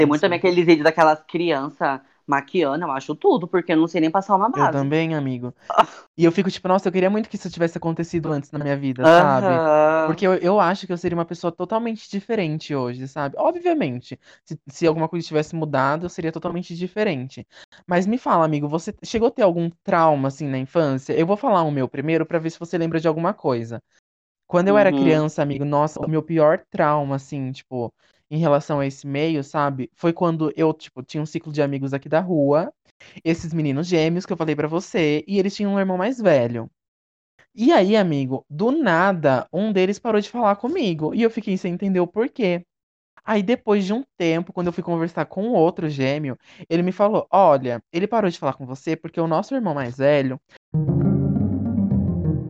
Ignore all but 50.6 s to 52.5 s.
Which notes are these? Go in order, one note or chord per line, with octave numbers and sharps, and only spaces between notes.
D#3
F2 C#3 F3
F3
G3
G3
A#3
G2 G#3
C4
A#3
G3
F2 C3 G3
F3
D#3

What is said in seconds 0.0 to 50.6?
Tem muito também aqueles vídeos daquelas crianças maquiando, eu acho tudo, porque eu não sei nem passar uma Eu base. também, amigo. E eu fico tipo, nossa, eu queria muito que isso tivesse acontecido antes na minha vida, sabe? Aham. Porque eu, eu acho que eu seria uma pessoa totalmente diferente hoje, sabe? Obviamente, se, se alguma coisa tivesse mudado, eu seria totalmente diferente. Mas me fala, amigo, você chegou a ter algum trauma assim na infância? Eu vou falar o meu primeiro pra ver se você lembra de alguma coisa. Quando eu era Uhum. criança, amigo, nossa, o meu pior trauma, assim, tipo, em relação a esse meio, sabe? Foi quando eu, tipo, tinha um ciclo de amigos aqui da rua, esses meninos gêmeos que eu falei pra você, e eles tinham um irmão mais velho. E aí, amigo, do nada, um deles parou de falar comigo. E eu fiquei sem entender o porquê. Aí, depois de um tempo, quando eu fui conversar com outro gêmeo, ele me falou: Olha, ele parou de falar com você porque o nosso irmão mais velho